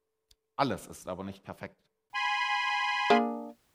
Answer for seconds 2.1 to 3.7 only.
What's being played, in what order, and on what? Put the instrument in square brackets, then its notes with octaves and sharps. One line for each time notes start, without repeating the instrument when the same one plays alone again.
[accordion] G#5 B5 C6
[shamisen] A#3 D4 G#4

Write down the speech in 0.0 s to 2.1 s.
alles ist, aber nicht perfekt.